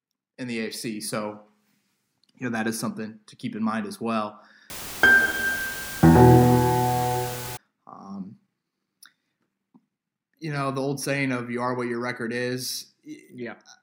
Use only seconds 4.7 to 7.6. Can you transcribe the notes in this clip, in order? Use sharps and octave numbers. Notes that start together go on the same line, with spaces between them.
G6
E2
B2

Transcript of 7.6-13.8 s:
Um, you know the old saying of "you are what your record is." Yeah,